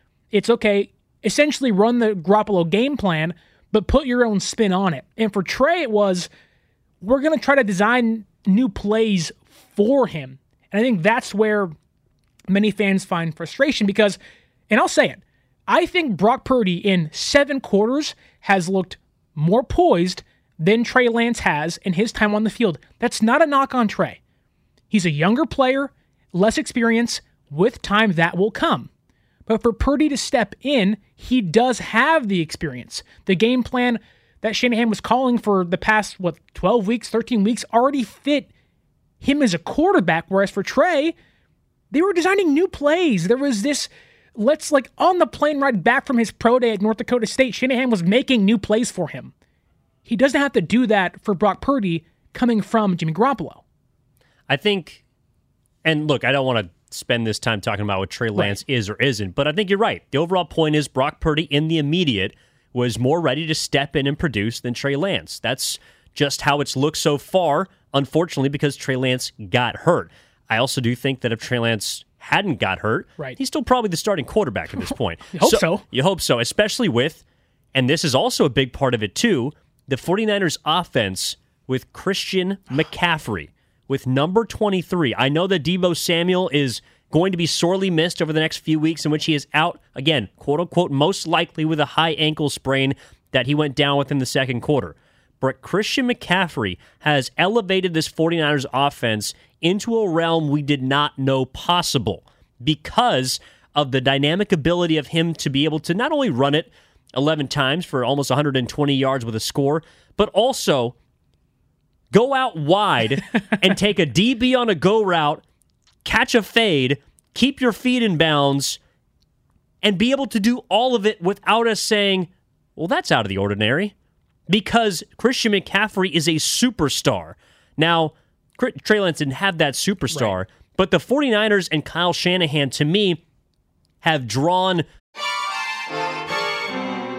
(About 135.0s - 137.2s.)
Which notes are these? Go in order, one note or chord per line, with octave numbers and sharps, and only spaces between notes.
D5 B5 C#6 D6 F6
G5 A5 A#5 C6
C3 D#3 C4 F4 A4
G#4 A#4 D5 A5 C#6
B2 G3 C4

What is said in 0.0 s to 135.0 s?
It's okay, essentially run the Garoppolo game plan, but put your own spin on it. And for Trey, it was we're going to try to design new plays for him. And I think that's where many fans find frustration because, and I'll say it, I think Brock Purdy in seven quarters has looked more poised than Trey Lance has in his time on the field. That's not a knock on Trey. He's a younger player, less experience. With time, that will come. But for Purdy to step in, he does have the experience. The game plan that Shanahan was calling for the past, what, 12 weeks, 13 weeks already fit him as a quarterback. Whereas for Trey, they were designing new plays. There was this, let's like on the plane ride back from his pro day at North Dakota State, Shanahan was making new plays for him. He doesn't have to do that for Brock Purdy coming from Jimmy Garoppolo. I think, and look, I don't want to spend this time talking about what Trey Lance is or isn't, but I think you're right. The overall point is Brock Purdy in the immediate was more ready to step in and produce than Trey Lance. That's just how it's looked so far, unfortunately, because Trey Lance got hurt. I also do think that if Trey Lance hadn't got hurt, Right. he's still probably the starting quarterback at this point. You hope so. You hope so, especially with, and this is also a big part of it too, the 49ers offense with Christian McCaffrey with number 23. I know that Deebo Samuel is going to be sorely missed over the next few weeks in which he is out, again, quote unquote, most likely with a high ankle sprain that he went down with in the second quarter. But Christian McCaffrey has elevated this 49ers offense into a realm we did not know possible because of the dynamic ability of him to be able to not only run it 11 times for almost 120 yards with a score, but also go out wide and take a DB on a go route, catch a fade, keep your feet in bounds, and be able to do all of it without us saying, well, that's out of the ordinary. Because Christian McCaffrey is a superstar. Now, Trey Lance didn't have that superstar, but the 49ers and Kyle Shanahan, to me, have drawn